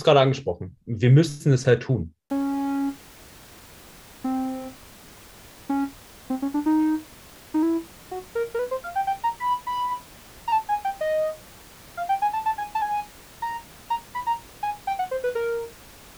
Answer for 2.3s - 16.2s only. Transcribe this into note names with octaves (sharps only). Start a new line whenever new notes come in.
C#4
C4
C#4
C4
C#4
D4
D#4
D#4
E4
F#4
A#4
A#4
B4
C5
F5
G5
G5
A#5
B5
B5
A#5
A5
G#5
G5
D#5
F5
G5
G#5
A5
A5
G#5
A5
G#5
A#5
A#5
B5
A#5
G#5
G5
F#5
C5
B4
A#4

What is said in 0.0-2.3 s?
gerade angesprochen. Wir müssten es halt tun.